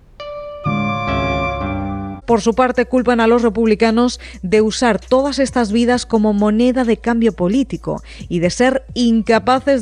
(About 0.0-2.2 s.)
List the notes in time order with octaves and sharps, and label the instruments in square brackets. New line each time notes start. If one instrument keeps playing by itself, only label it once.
[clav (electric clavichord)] D5
[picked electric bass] A2 D3 G#3 [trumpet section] F4 C#5 D6
[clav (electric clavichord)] G#1 C#4 E5 [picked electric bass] C#2
[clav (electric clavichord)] G2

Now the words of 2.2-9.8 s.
por su parte, culpan a los republicanos de usar todas estas vidas como moneda de cambio político y de ser incapaces